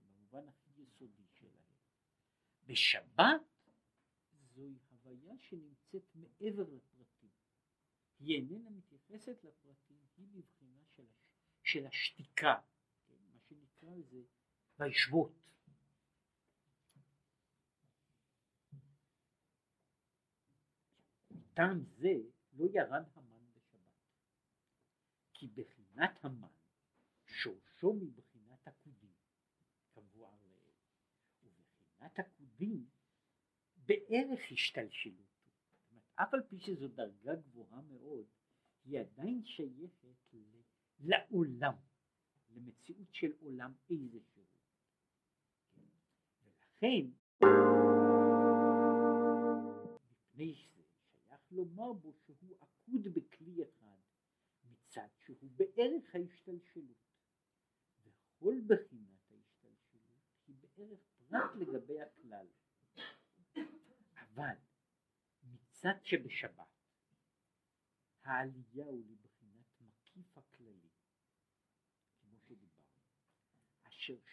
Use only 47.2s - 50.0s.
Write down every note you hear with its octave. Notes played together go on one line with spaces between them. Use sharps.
G#2 A#3 D4 G4 C5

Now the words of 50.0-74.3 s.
מפני שזה שייך לומר בו שהוא עקוד בכלי אחד, מצד שהוא בערך ההשתלשלות. וכל בחינת ההשתלשלות היא בערך פרט לגבי הכלל. אבל מצד שבשבת העלייה הוא לבחינת מקיף הכללי, כמו שדיברנו, אשר